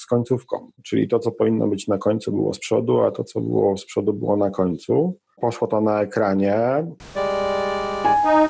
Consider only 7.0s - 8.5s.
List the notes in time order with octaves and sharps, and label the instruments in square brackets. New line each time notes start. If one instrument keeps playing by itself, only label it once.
[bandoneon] G3 G#3 D5
[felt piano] G#5
[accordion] D#4